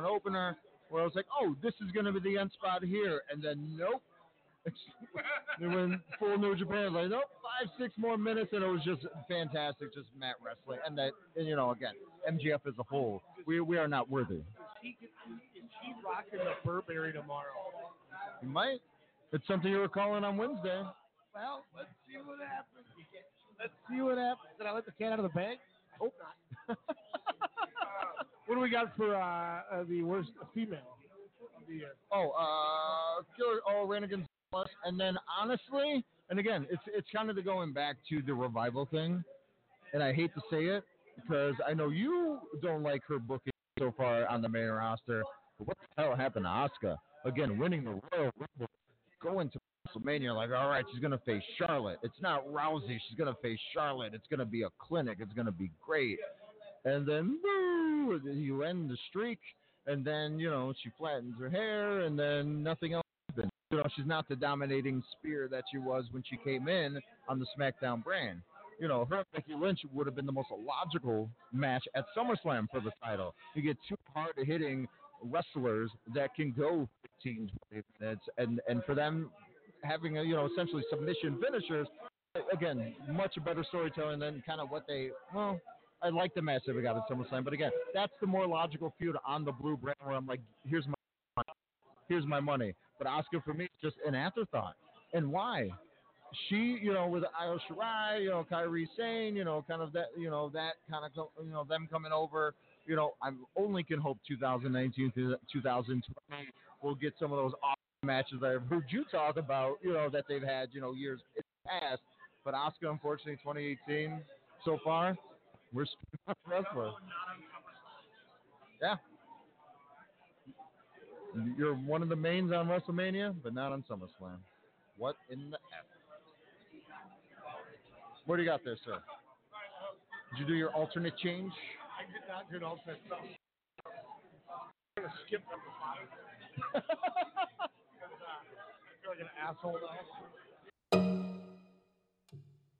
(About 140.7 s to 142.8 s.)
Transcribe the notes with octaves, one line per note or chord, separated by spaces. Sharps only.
F#2 D#5 B5 D#6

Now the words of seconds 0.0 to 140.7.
opener. Where I was like, oh, this is going to be the end spot here. And then, nope. they went full New Japan. Like, nope, five, six more minutes, and it was just fantastic, just mat wrestling. And that, and, you know, again, MJF as a whole, we we are not worthy. Is he, is he rocking the Burberry tomorrow? You might. It's something you were calling on Wednesday. Well, let's see what happens. Let's see what happens. Did I let the cat out of the bag? Hope not. Um, what do we got for uh, uh, the worst female of the year? Oh, uh, Killer Oh, and then honestly, and again, it's it's kind of the going back to the revival thing, and I hate to say it because I know you don't like her booking so far on the main roster. But what the hell happened to Asuka? Again, winning the Royal Rumble, going to WrestleMania, like all right, she's gonna face Charlotte. It's not Rousey. She's gonna face Charlotte. It's gonna be a clinic. It's gonna be great. And then boo, you end the streak, and then you know she flattens her hair, and then nothing else happens. You know she's not the dominating spear that she was when she came in on the SmackDown brand. You know her Becky Lynch would have been the most logical match at SummerSlam for the title. You get two hard hitting wrestlers that can go 15, 20 minutes, and and for them having a you know essentially submission finishers. Again, much better storytelling than kind of what they well. I like the match that we got at SummerSlam, but again, that's the more logical feud on the blue brand where I'm like, here's my here's my money. But Asuka for me is just an afterthought. And why? She, you know, with Io Shirai, you know, Kairi Sane, you know, kind of that, you know, that kind of, you know, them coming over. You know, I only can hope 2019 to 2020 we'll get some of those awesome matches that I've heard you talk about, you know, that they've had, you know, years past. But Asuka, unfortunately, 2018, so far, we're on wrestler. Yeah. You're one of the mains on WrestleMania, but not on SummerSlam. What in the F? What do you got there, sir? Did you do your alternate change? I did not do an alternate stuff. I'm gonna skip number five. Because, uh, I feel like an asshole now.